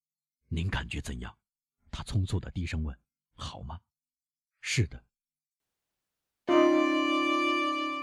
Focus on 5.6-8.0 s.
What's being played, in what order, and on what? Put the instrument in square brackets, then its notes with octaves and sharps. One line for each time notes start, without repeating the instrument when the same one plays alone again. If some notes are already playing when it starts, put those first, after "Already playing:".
[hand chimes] C#4 [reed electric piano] D#4 C6 [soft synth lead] F4 [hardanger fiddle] D5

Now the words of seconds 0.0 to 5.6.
您感觉怎样？他匆促地低声问：“好吗？”是的，